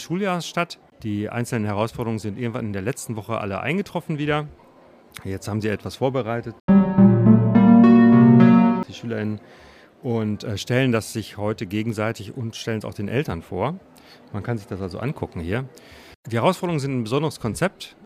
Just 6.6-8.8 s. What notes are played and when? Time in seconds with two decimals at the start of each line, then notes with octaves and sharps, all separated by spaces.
6.68 F#3 G3
6.98 A#2 G3
7.26 A#2 A3
7.55 G3 A#3
7.84 F#4
8.12 C3
8.40 F#3